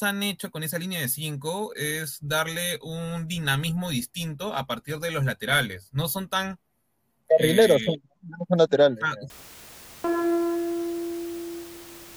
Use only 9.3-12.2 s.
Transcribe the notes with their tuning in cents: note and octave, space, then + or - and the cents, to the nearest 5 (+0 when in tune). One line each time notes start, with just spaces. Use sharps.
F4 -45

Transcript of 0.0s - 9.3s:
han hecho con esa línea de 5 es darle un dinamismo distinto a partir de los laterales. No son tan Carrileros, Eh, son, laterales. Ah,